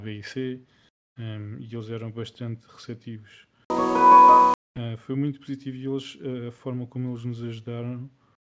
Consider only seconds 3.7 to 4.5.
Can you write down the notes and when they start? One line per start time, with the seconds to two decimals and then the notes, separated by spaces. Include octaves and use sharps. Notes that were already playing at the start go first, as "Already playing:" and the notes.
Already playing: F#3 B3 E4 D#5
3.78 C#5
3.95 B4
4.11 C#5
4.28 D#5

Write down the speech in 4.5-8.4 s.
Uh, foi muito positivo e eles, uh, a forma como eles nos ajudaram